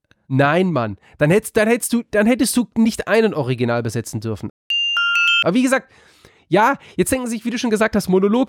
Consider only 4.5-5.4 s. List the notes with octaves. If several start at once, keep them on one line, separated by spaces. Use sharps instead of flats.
F7
F6
E7
G7